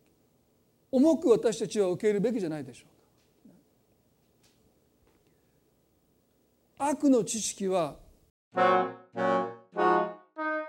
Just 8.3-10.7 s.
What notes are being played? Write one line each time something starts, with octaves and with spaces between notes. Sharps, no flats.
A#2 F#3 C4 F#4
A#2 F#3 C#4 F#4
F3 G#3 D#4 F#4
D#4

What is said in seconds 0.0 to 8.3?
重く私たちは受け入れるべきじゃないでしょうか。悪の知識は